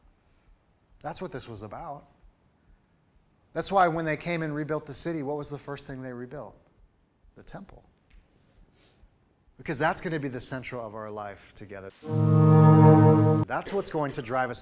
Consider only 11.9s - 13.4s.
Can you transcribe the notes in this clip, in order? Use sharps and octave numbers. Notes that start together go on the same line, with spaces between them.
A2 D#3